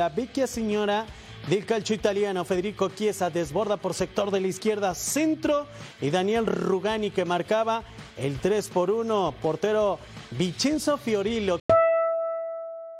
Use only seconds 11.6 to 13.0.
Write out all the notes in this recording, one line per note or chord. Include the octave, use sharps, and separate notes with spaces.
E5